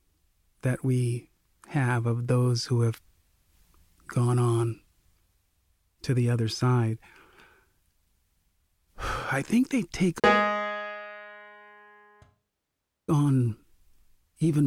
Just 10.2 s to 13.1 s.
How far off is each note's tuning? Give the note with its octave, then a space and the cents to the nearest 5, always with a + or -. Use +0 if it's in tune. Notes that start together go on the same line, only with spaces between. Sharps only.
G#3 +0 G#4 +0